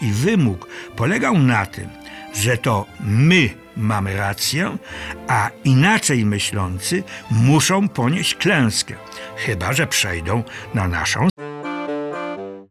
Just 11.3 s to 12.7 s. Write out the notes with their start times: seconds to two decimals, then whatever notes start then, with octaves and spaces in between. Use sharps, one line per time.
11.39 D3
11.63 F3 D4
11.88 D3
12.11 F3 D4
12.35 G2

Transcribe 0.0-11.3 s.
i wymóg polegał na tym, że to my mamy rację, a inaczej myślący muszą ponieść klęskę, chyba że przejdą na naszą